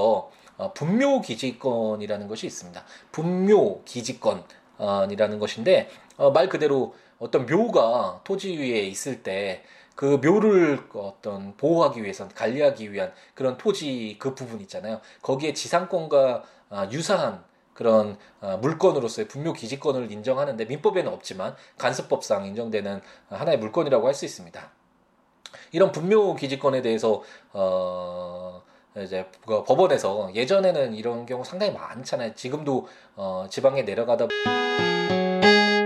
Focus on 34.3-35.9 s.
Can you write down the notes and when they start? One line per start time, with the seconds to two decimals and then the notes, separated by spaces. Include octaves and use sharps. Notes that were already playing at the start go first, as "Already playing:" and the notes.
Already playing: G#4
34.46 B3
34.79 F3
35.10 F#3
35.42 G#3 G#4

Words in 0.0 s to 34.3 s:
어, 분묘 기지권이라는 것이 있습니다. 분묘 기지권이라는 것인데 어, 말 그대로 어떤 묘가 토지 위에 있을 때그 묘를 어떤 보호하기 위해서 관리하기 위한 그런 토지 그 부분 있잖아요. 거기에 지상권과 아, 유사한 그런 아, 물건으로서의 분묘 기지권을 인정하는데 민법에는 없지만 간섭법상 인정되는 하나의 물건이라고 할수 있습니다. 이런 분묘 기지권에 대해서 어 이제 그 법원에서 예전에는 이런 경우 상당히 많잖아요. 지금도 어 지방에 내려가다